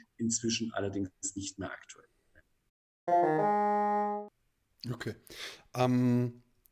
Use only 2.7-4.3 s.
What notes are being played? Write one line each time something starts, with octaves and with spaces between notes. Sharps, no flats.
F3
D#3
G#3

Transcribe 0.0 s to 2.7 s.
inzwischen allerdings nicht mehr aktuell.